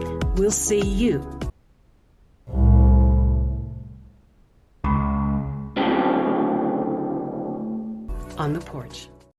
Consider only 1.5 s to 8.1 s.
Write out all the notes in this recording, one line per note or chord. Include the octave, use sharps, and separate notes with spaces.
C2 A2
C#2
D2 A2 C#3 F#3 C4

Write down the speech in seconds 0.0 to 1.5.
We'll see you